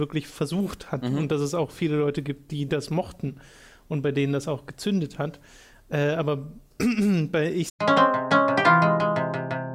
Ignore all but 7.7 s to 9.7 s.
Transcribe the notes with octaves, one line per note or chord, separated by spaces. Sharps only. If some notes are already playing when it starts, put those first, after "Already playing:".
G#3
C#4
G#3 C4
C3
G#3 C#4
C3
G4
E3 F4
G#3
G#3
C3
C3
C3